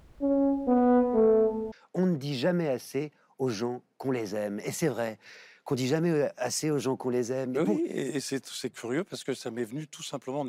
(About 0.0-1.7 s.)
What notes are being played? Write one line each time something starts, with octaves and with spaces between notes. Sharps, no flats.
C#4
B3
A3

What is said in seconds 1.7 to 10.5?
On ne dit jamais assez aux gens qu'on les aime. Et c'est vrai qu'on dit jamais assez aux gens qu'on les aime. Et pour- Oui, et et c'est curieux parce que ça m'est venu tout simplement en